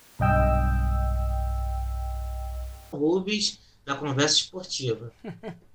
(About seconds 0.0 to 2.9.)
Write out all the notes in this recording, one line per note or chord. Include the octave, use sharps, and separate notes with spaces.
B1 G2 D#5 G5 E6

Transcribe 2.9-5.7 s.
Rubens da conversa esportiva.